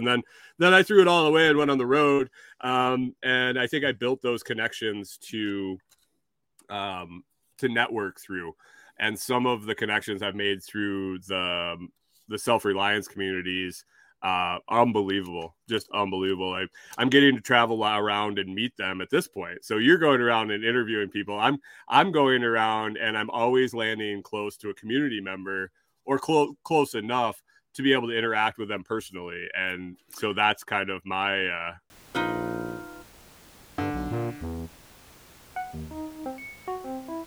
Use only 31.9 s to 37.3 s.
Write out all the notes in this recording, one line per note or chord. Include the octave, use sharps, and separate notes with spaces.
A#1 D#4 F4 B4
G2 D3
B1
A#2
E2
F#5
D#2
D#4
C4
C#7
F#4
C4
E4